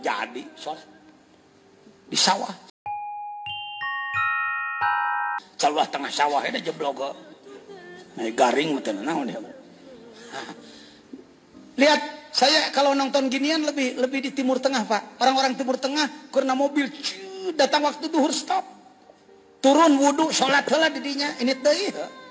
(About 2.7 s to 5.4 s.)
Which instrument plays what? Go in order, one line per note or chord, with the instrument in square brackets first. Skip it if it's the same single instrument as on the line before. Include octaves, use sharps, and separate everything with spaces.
[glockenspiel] G#5
F7 G7
C#6 A#6
E6 F6 A#6 D#7
G#5 A#5 B5 E6 F#6 G6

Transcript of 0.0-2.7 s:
jadi soal di sawah